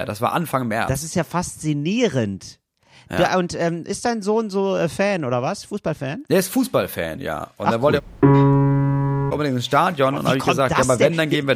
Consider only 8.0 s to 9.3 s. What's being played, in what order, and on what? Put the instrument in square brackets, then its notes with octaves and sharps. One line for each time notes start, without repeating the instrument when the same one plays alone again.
[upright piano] C#3